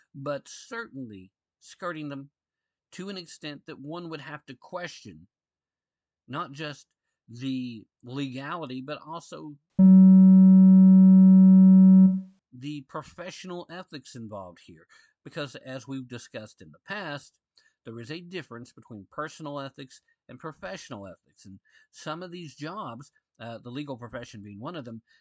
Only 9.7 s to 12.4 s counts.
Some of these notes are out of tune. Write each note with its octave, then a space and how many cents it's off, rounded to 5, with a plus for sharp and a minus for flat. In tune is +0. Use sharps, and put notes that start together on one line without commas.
F#3 +35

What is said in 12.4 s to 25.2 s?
the professional ethics involved here. Because as we've discussed in the past, there is a difference between personal ethics and professional ethics. And some of these jobs, uh, the legal profession being one of them,